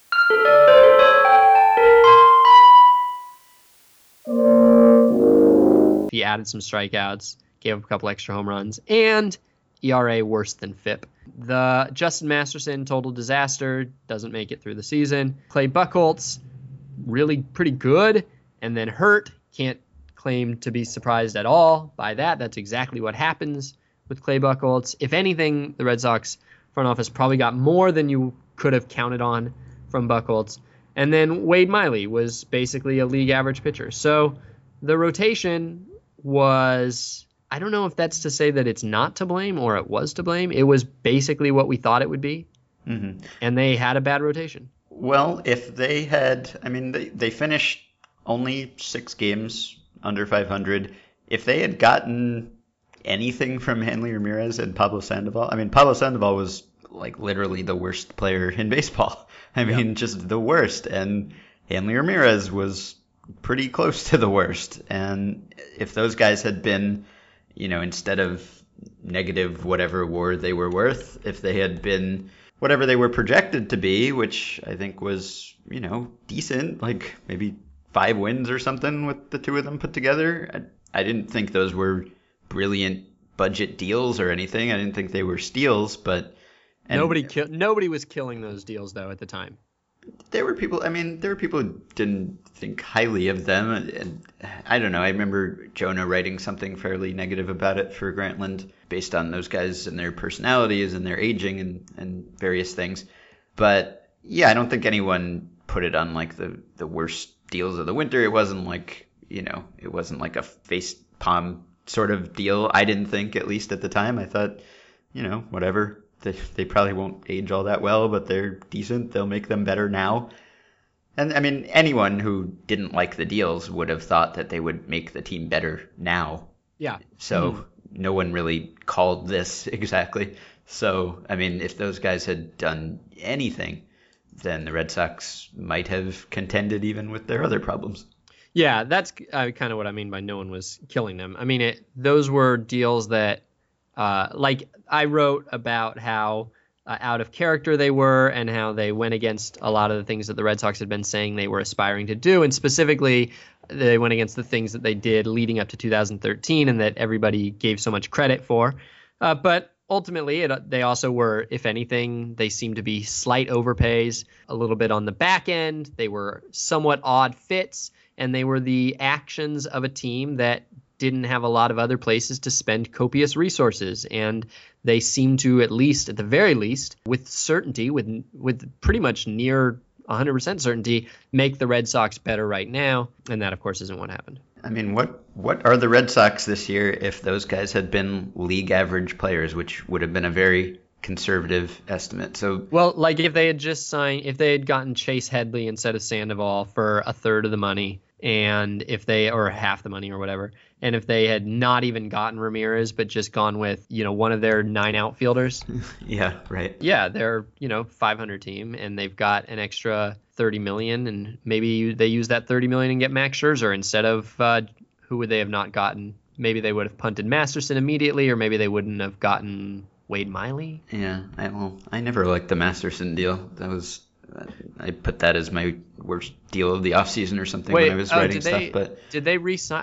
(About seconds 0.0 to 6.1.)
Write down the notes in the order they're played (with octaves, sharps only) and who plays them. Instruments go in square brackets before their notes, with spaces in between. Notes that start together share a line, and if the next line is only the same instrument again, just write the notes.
[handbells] F6
A4
D5
C5
A4
C#5
G5
A5
A#4
C6
B5
[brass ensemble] A#3 C5 D5
G#1 D#2